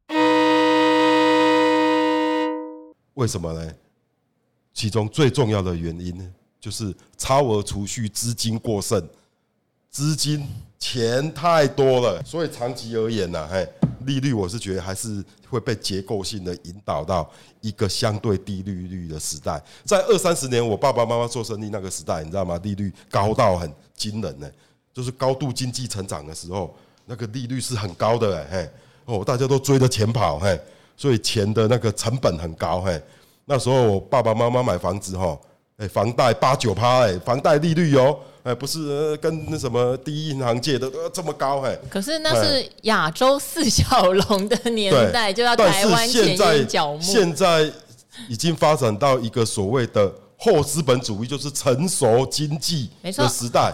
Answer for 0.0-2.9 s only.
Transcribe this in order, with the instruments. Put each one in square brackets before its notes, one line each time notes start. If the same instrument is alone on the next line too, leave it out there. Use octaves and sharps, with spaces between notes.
[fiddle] D#4 B4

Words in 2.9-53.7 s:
为什么呢？其中最重要的原因呢，就是超额储蓄资金过剩，资金钱太多了，所以长期而言呢，嘿。利率我是觉得还是会被结构性的引导到一个相对低利率的时代。在二三十年，我爸爸妈妈做生意那个时代，你知道吗？利率高到很惊人呢，就是高度经济成长的时候，那个利率是很高的，嘿，哦，大家都追着钱跑，嘿，所以钱的那个成本很高，嘿。那时候我爸爸妈妈买房子，哈。哎，房贷八九趴，哎，房贷利率哟，哎，不是跟那什么第一银行借的这么高，哎。可是那是亚洲四小龙的年代，就要台湾前沿角目。现在已经发展到一个所谓的后资本主义，就是成熟经济的时代。